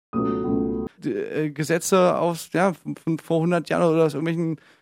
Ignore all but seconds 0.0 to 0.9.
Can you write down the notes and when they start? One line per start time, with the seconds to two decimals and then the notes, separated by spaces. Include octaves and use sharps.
0.13 C#2 B2 F#3 A3 D#6
0.44 C#2 B2 F#3 A3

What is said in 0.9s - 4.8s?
äh, Gesetze aus, ja, von, von vor 100 Jahren oder aus irgendwelchen,